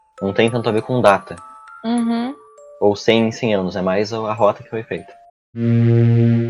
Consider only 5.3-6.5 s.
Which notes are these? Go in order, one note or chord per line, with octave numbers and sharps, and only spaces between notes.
A#2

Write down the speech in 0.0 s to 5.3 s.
Não tem tanto a ver com data. Uhum. Ou 100 em 100 anos, é mais a rota que foi feita.